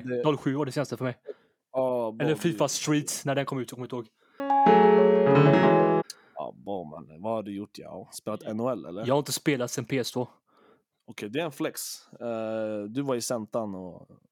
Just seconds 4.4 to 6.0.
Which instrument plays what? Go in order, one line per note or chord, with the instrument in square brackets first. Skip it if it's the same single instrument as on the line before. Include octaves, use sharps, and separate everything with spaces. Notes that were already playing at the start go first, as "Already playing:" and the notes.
Already playing: [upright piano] C#4
[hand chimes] G#5
[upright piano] F#3 A3 [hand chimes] G#4
[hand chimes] G#4
C#5
G#4
[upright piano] C#3
[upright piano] D3 [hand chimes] C#4
[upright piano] E3 [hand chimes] C#5
[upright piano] F#3
[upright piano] E3 G#3 [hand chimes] F#4
[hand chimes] B4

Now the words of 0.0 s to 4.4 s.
Det... 07 var det senaste för mig. Ah, eller Fifa Streets när den kom ut, jag kommer inte ihåg.